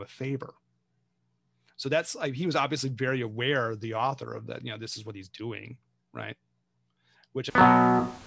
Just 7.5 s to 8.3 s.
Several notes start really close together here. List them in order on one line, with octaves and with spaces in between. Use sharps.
B3 F#3 B2